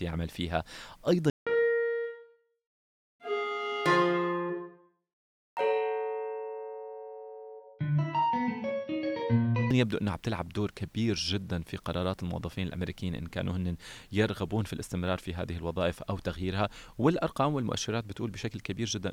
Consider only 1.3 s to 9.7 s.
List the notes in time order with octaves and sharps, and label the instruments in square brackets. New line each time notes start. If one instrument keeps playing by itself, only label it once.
[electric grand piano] A#4
[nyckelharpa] G#4 F5
[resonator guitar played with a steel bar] F3
[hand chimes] A4 C#5 F#5 A#5
[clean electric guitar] D3
E4
A#5
B3
A3
C#5
D#4
C#5
A#4
A#2
B4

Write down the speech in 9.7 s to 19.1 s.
يبدو انها عم تلعب دور كبير جدا في قرارات الموظفين الأمريكيين إن كانوا هن يرغبون في الاستمرار في هذه الوظائف أو تغييرها. والأرقام والمؤشرات بتقول بشكل كبير جدا